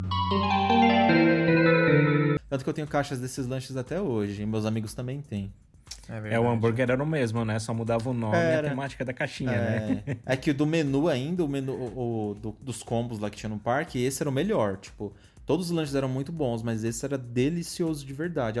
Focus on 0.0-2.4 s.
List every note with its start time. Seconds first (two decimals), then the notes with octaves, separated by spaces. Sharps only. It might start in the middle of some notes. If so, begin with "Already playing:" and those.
Already playing: F#2
0.11 B5 C#6
0.31 G3 A#5 C6
0.43 G#5
0.50 G5 A5
0.70 A#3 G5 A5
0.82 F5
0.89 D5 E5
1.09 E3 A#4 C5
1.48 E3 B4
1.57 C5
1.66 A4 B4
1.87 D3 A#4
2.07 A4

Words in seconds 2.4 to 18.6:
Tanto que eu tenho caixas desses lanches até hoje. E meus amigos também têm. É, É, o hambúrguer era o mesmo, né? Só mudava o nome e Era. a temática da caixinha, né? É, é que o do menu ainda, o menu o, o- do- dos combos lá que tinha no parque, esse era o melhor. Tipo, todos os lanches eram muito bons, mas esse era delicioso de verdade.